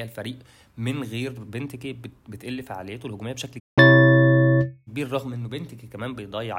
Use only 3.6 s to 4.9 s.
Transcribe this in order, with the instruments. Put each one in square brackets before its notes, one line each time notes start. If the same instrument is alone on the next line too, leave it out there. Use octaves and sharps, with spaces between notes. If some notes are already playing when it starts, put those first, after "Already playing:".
[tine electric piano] C3 E4 C#5 A6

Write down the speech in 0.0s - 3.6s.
الفريق من غير بنتكي بت... بتقل فعاليته الهجومية بشكل